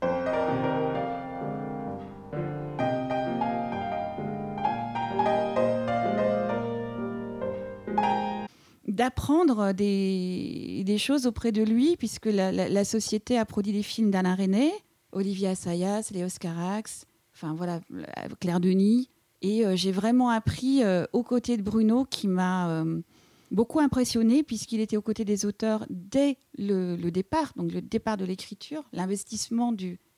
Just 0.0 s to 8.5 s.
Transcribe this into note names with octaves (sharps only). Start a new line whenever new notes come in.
F2 C5
D#5
A#4 D5
C3 D#3
A#4 D5
F2 D5 F5
D3 G#3
G2
D3 F3
C3 D#5 G5
D#5 G5
F3 A#3
F5 G#5
G2 G5
F5
D#5 G5
D3 G#3
G5
A#2 F5 G#5
G5 A#5
G3 A#3
G#5
D#5 G5
A#2 C5 D#5
D5 F5
F3 G#3
C5 D#5
A#2 A#4 D5
G3 A#3
G2 C5
F3 G#3
G#5
G5 A#5